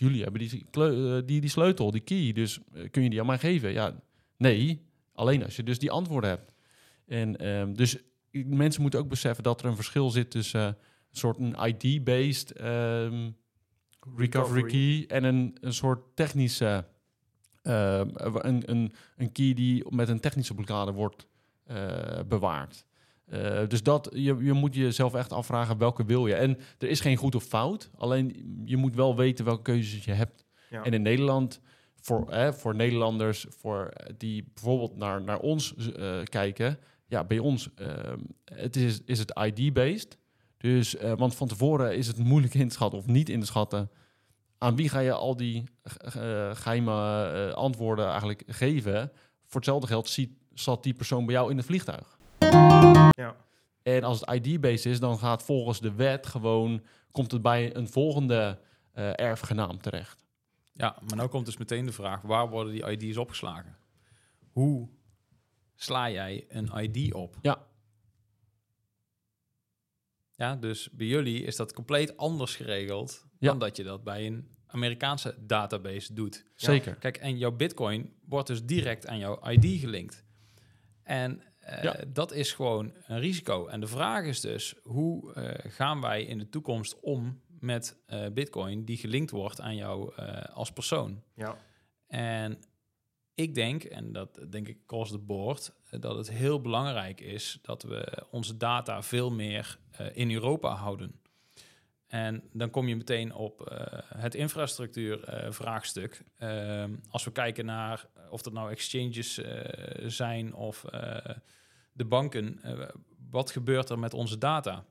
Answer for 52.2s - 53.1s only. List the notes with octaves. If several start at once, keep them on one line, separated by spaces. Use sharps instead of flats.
D#4
D#3 F4
G4
F4
D#3 D#4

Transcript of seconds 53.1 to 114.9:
Ja. En als het ID-based is, dan gaat volgens de wet gewoon... komt het bij een volgende eh erfgenaam terecht. Ja, maar nou komt dus meteen de vraag, waar worden die ID's opgeslagen? Hoe sla jij een ID op? Ja. Ja, dus bij jullie is dat compleet anders geregeld Ja. dan dat je dat bij een Amerikaanse database doet. Zeker. Kijk, en jouw bitcoin wordt dus direct aan jouw ID gelinkt. En eh, Ja. dat is gewoon een risico. En de vraag is dus, hoe eh, gaan wij in de toekomst om met eh, bitcoin die gelinkt wordt aan jou eh, als persoon? Ja. En ik denk, en dat denk ik across the board, eh, dat het heel belangrijk is dat we onze data veel meer eh, in Europa houden. En dan kom je meteen op eh, het infrastructuurvraagstuk. Ehm, als we kijken naar of dat nou exchanges eh, zijn of eh, de banken, eh, wat gebeurt er met onze data?